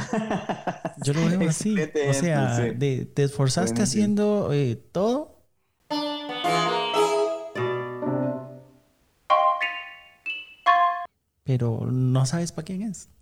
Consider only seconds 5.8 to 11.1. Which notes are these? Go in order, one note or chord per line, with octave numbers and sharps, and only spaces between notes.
D4
B3
E3 G#3 F4
A#3
E4 G#4 E5
B2 D5
C3 D4
D#5 F5 G5 C6 C#6
A6 B6 C#7 D#7 F7
E7 F#7
F5 C6 C#6 G#6 A6 D#7